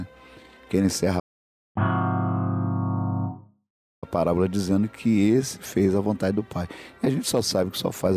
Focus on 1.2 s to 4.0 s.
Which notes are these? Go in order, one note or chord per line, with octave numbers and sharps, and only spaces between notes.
G#2 C3 F3 E4 F#4